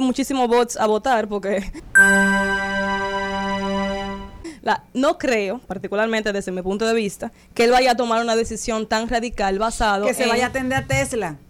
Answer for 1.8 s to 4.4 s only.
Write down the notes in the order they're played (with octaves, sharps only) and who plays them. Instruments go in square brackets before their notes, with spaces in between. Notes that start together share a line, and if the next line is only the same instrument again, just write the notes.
[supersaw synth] G3 B5 [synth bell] G6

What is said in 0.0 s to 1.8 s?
muchísimos bots a votar porque